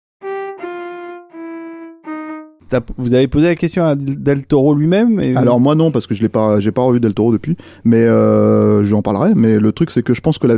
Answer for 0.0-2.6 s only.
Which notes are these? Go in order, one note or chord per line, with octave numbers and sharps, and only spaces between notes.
G4
F4
E4
D#4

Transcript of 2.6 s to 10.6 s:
t'as- vous avez posé la question à Del Toro lui-même et- Alors moi non parce que je l'ai pas j'ai pas revu Del Toro depuis mais euh, je lui en parlerai mais le truc c'est que je pense que la